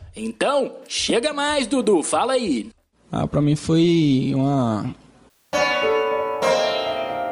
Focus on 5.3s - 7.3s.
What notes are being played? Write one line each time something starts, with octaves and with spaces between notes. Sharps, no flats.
B3 C#4 D5
A4
D5
A#3 C4 D#5
E5
E5
F5